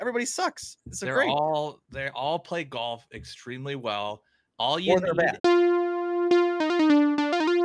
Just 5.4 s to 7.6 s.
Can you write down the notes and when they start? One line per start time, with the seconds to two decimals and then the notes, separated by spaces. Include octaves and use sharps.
5.44 F4
6.31 F4
6.60 D#4
6.70 F4
6.79 D#4
6.90 D4
7.18 D4
7.33 F4
7.40 D#4
7.47 F4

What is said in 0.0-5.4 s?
Everybody sucks. It's they're great. all they all play golf extremely well. All you need bad.